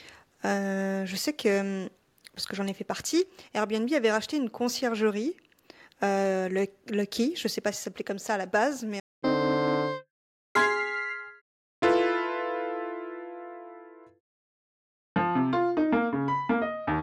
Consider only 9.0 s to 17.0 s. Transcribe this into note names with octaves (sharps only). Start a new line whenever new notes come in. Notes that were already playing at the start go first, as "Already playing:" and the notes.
D3 C4 D#4 C5
G#4 C6 F6 G#6 B6 C7
E4 F4 A4 B4
F3
C3
F4
D#4
A#3
C#3
B5
A#3
D#5
D#2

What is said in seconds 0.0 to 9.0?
Je sais que parce que j'en ai fait partie, Airbnb avait racheté une conciergerie, euh, Lucky, je ne sais pas si ça s'appelait comme ça à la base, mais